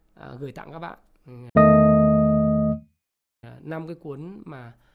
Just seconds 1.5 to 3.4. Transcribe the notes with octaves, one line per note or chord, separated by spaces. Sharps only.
E2 D#3 A3 D#5 D#6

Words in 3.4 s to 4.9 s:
năm uh, cái cuốn mà